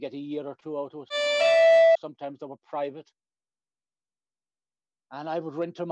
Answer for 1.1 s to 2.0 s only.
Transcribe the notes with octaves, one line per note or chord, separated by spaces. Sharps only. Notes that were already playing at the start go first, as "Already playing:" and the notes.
Already playing: D5
E5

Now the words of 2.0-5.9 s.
Sometimes they were private. and I would rent them